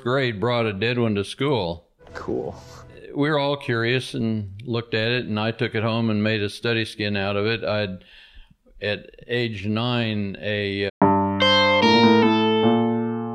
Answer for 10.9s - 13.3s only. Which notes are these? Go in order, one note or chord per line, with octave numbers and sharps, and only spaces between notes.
G2
C5
A2 A#4
A#2
A2
A2 A4
A#2